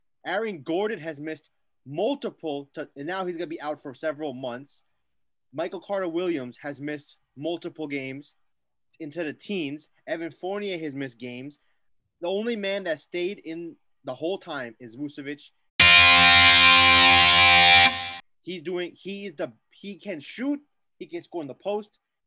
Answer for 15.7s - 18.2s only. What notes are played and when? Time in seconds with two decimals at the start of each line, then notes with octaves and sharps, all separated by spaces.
15.81 C4 F4